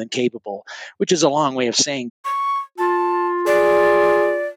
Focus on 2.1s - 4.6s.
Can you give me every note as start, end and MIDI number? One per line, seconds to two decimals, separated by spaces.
2.25 2.59 85
2.78 4.50 65
2.78 3.27 81
3.47 4.36 68
3.47 4.47 74